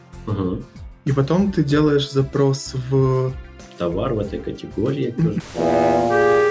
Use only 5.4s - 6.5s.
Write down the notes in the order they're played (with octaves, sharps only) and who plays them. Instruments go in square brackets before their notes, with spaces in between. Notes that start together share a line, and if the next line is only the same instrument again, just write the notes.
[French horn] E2 [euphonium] A#2
[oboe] G4 [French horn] G#4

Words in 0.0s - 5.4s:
угу. и потом ты делаешь запрос в товар в этой категории.